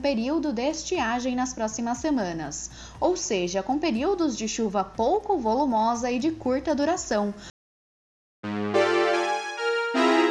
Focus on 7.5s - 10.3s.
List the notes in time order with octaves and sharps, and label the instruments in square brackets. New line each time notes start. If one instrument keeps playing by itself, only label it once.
[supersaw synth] G#2
F4 G4 A4 D5
G#5
A#4 F6
C4 E4 F4 G#4 E5 A#5